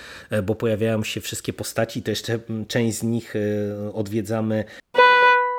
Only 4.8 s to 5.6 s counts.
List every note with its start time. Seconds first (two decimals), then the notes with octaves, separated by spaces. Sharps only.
4.96 B4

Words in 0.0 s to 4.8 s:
e, bo pojawiają się wszystkie postaci, to jeszcze część z nich odwiedzamy